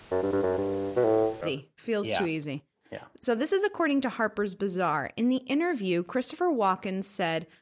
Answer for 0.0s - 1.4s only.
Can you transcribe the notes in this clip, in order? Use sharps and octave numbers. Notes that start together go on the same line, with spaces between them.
F#2
G2
G2
F#2
G2
B2
A2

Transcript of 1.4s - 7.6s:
easy. Feels Yeah. too easy. Yeah. So this is according to Harper's Bazaar. In the interview, Christopher Walken said,